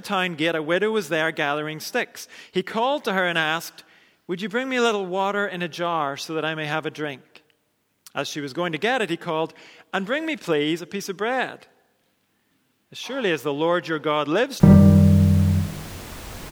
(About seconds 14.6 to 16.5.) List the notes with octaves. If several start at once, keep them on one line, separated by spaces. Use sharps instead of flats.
F#2 D#3 G3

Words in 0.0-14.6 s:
town gate, a widow was there gathering sticks. He called to her and asked, Would you bring me a little water in a jar so that I may have a drink? As she was going to get it, he called, And bring me, please, a piece of bread. As surely as the Lord your God lives,